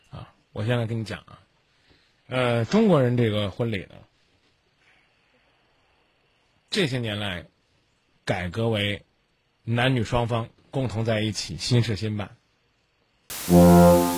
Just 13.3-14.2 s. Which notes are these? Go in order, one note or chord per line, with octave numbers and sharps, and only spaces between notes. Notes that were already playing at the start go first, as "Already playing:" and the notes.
F2 F3